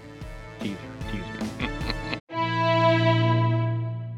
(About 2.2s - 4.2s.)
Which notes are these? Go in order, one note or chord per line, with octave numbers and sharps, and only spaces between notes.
A#1 E4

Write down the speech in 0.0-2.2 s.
Teaser, teaser.